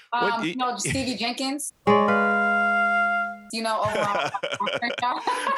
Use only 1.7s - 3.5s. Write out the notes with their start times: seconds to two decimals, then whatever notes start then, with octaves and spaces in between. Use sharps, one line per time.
1.87 G#3 C#5 D5
2.08 B4 F5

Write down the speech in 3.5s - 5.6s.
You know.